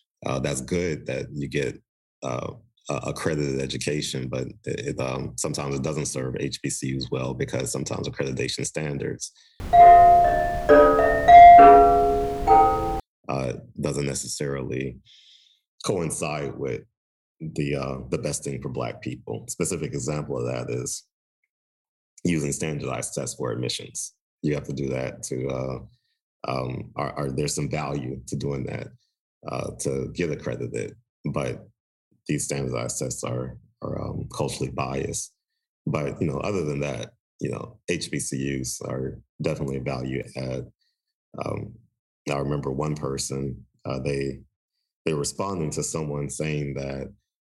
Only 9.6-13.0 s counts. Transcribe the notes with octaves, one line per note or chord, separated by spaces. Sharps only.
F5
F#4 A4 C5 E5
D#5
C#4 F4 A4 C5 D5
E5
F5
C#4 F4 G#4 B4
E4 A4 C5 G5